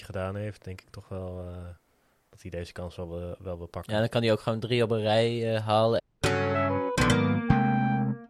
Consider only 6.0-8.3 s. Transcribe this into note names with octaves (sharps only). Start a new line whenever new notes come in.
G2 C#3 F#3 C#4 A4
E5
B4
A#1 D3 D#3 F3 B3
G#2 D#3 F#3 A#3
C3 G#3 A3 G5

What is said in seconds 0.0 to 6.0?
gedaan heeft, denk ik toch wel eh, dat hij deze kans wel, wil- wel wil pakken. Ja, dan kan hij ook gewoon drie op een rij eh, halen.